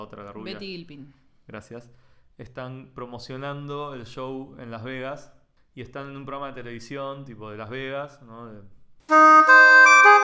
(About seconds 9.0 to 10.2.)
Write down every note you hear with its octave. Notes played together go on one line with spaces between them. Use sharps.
D#4
C5
D6
G#4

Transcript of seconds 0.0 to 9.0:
otra, la rubia, Betty Gilpin. gracias, están promocionando el show en Las Vegas y están en un programa de televisión tipo de Las Vegas, ¿no? De